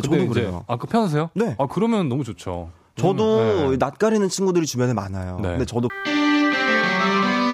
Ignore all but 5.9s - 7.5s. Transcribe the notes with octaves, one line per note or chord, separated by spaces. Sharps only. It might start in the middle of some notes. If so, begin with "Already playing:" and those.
Already playing: G4
D4
C4 G4
A3
F#3
G3 E5
D5
C5
B3 D5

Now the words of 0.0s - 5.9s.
저도 그래요. 아, 그 편하세요? 네. 아, 그러면 너무 좋죠. 저도 음, 네. 낯가리는 친구들이 주변에 많아요. 네. 근데 저도